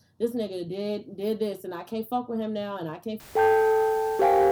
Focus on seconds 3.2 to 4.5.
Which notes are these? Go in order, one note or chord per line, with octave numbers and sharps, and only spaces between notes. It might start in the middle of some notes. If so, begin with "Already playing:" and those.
A4 G5 A5 G6
G4 A#4 C5 F5 G5 G#5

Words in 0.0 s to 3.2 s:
this nigga did did this and I can't fuck with him now and I can't